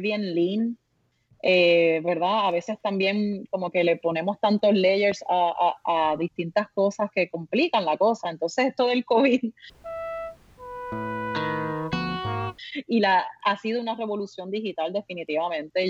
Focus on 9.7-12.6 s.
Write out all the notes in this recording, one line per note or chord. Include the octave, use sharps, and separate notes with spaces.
E5
B4
A2
D#3
D2 F3 B3 F#4
G#2 A#3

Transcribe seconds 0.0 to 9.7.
bien lean, eh, ¿verdad? A veces también como que le ponemos tantos layers a, distintas cosas que complican la cosa. Entonces esto del COVID